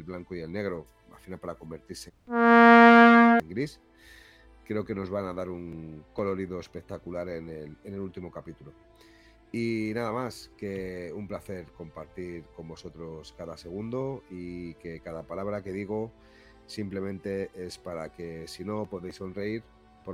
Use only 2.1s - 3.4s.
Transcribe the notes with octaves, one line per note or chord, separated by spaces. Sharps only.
A#3